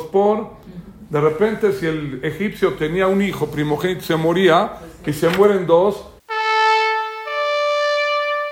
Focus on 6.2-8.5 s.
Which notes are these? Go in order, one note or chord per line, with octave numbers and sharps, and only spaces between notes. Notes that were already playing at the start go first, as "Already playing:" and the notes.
A4
D5